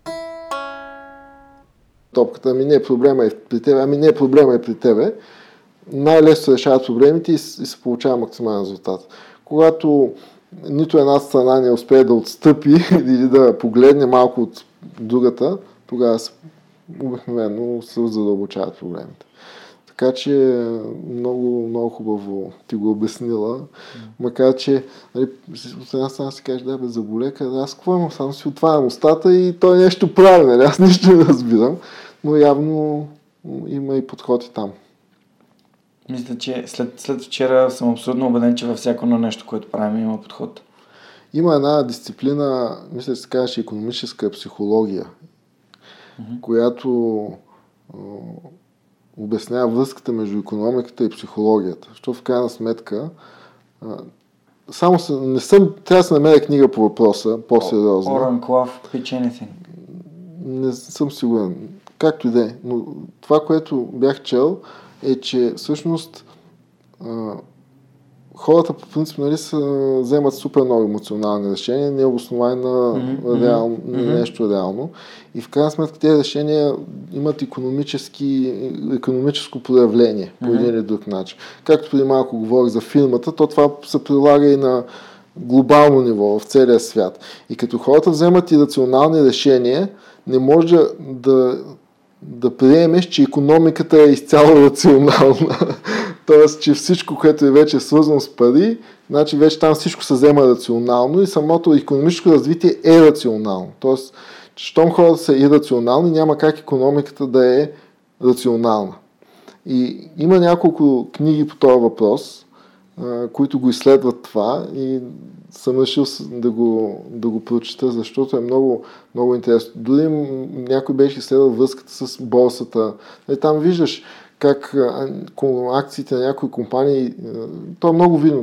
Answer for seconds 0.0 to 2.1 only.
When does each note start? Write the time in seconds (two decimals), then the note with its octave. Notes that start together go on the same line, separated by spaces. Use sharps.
0.06 E4
0.51 C#4